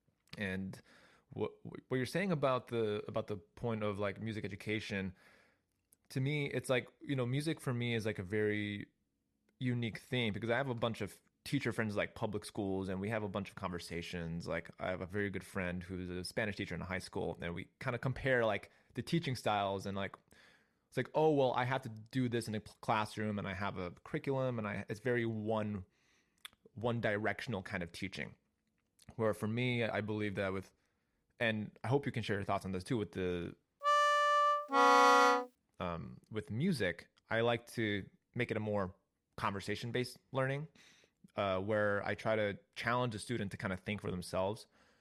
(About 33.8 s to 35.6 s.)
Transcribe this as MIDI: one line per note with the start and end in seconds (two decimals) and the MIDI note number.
33.84 34.63 74
34.71 35.39 59
34.71 35.39 61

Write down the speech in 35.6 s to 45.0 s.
um, with music. I like to make it a more conversation based learning, uh, where I try to challenge a student to kind of think for themselves.